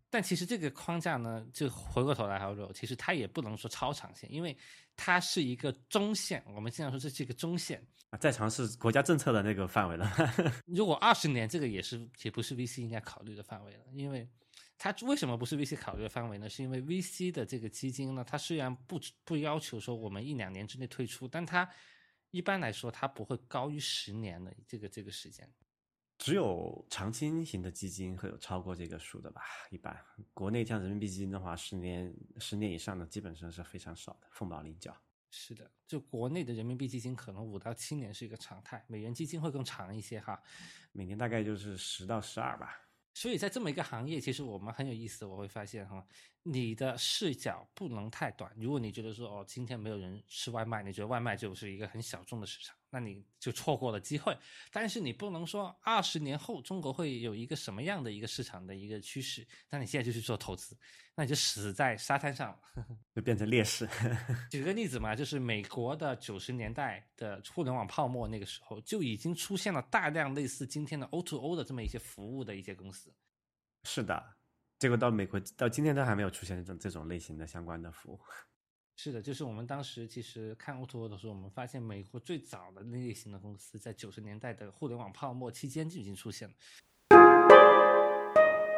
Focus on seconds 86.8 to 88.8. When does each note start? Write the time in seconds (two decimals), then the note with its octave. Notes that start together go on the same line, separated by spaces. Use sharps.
87.11 F4 G#4
87.50 G#4 C5 D5 B5
88.36 D#5